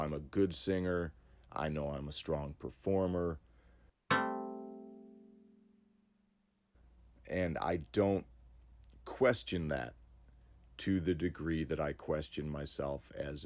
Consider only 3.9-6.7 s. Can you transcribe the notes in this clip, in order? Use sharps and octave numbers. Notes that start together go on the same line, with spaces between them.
G3 A3 C4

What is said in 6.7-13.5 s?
And I don't question that to the degree that I question myself as